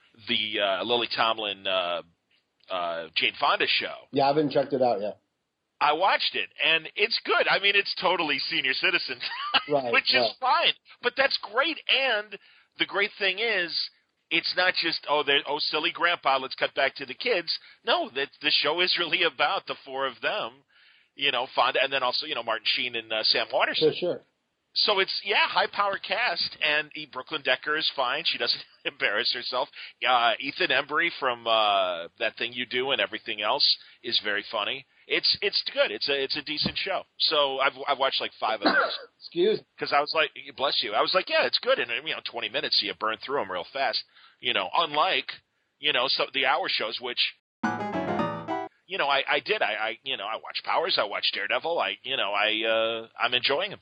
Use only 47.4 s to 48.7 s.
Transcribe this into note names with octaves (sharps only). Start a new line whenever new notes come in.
A2 F3 F#5 G#5 D6 F#6
G3 G#3 G#4
F#2 D3 E4 C#5 G#5
G#1 E2 G#3 F4 F#5
E2 A2 D5 A#5 D#6
E4 G4 F#5 B5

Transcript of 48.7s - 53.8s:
you know I I did. I I you know I watch Powers. I watch Daredevil. I you know I uh, I'm enjoying them.